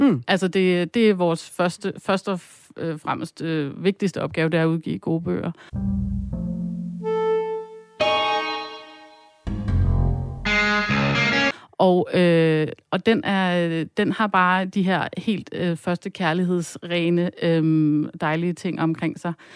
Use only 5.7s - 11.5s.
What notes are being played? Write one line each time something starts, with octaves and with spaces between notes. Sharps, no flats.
E1 A#1 G3
F3 A3 A#3
A4
D#4 A4 D#5 G#5 C#6
G#2
F1 D#2
G#3
C#2
A#3
C#4